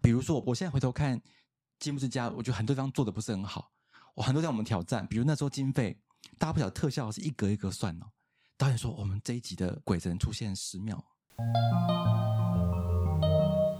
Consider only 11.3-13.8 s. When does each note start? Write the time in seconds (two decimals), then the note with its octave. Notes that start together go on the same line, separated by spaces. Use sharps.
11.39 A#2
11.55 A#2 F5
11.72 F3
11.89 F3 D#5
12.05 A2
12.22 A2
12.39 F3
12.55 F2
12.72 F#3
12.89 F2
13.06 D#3
13.22 F#2 D#5
13.39 F#3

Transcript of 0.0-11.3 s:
比如说我现在回头看《积木之家》，我觉得很多地方做的不是很好。我很多在我们挑战，比如那时候经费，大家不晓得特效是一格一格算哦。导演说我们这一集的鬼只能出现十秒，